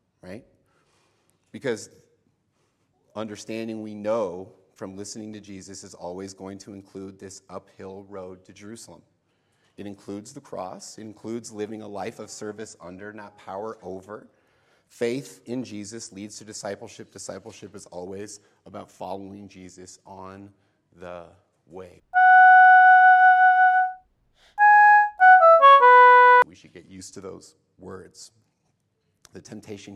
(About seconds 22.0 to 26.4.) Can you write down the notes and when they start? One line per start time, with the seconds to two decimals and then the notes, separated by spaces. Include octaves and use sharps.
22.16 F#5
24.60 G#5
25.21 F#5
25.41 E5
25.62 C#5
25.82 B4